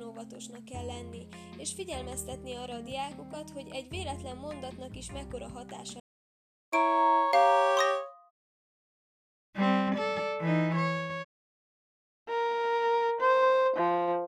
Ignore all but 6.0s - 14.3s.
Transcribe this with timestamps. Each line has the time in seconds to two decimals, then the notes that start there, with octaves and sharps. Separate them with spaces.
6.73 E4 C#5 A#5 D7
7.33 G4 C#5 F5
7.77 C6 D#6 A#6
9.56 G3 C4
9.96 A4 D5
10.40 E3 D#4
10.76 C#5
12.29 A#4
13.21 C5
13.76 F3